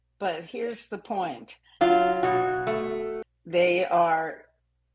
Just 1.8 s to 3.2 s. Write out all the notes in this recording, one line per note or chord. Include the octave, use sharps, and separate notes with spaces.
F#3 F4
B2 F#4
A3